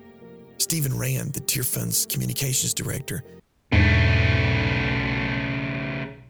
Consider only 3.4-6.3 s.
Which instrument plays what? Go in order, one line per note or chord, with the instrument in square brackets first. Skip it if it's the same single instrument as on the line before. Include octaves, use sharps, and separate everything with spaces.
[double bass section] B1 [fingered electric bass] E2 D4 [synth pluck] G#2 [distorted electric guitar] C#3 A3